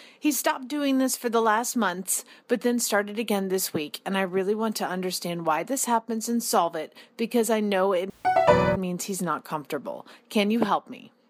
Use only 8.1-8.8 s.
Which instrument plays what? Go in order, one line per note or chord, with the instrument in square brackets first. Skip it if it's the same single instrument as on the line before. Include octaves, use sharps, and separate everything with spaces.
[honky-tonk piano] F#5
E5
[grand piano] F#1 E2 B2 F#3 [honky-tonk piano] B4 D5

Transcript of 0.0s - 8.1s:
He stopped doing this for the last months, but then started again this week, and I really want to understand why this happens and solve it because I know it